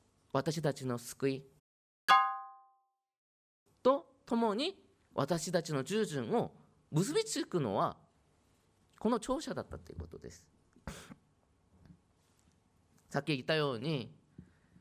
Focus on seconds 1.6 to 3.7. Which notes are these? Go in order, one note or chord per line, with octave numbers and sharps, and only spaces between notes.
G5 C6 D#6 F#6 G#6